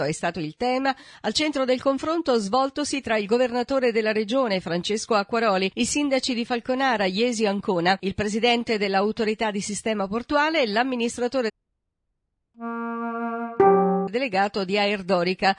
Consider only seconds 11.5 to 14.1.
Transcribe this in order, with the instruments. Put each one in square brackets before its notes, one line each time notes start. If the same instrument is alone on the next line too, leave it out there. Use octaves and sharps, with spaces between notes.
[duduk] A#3
[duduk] F#3 [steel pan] G4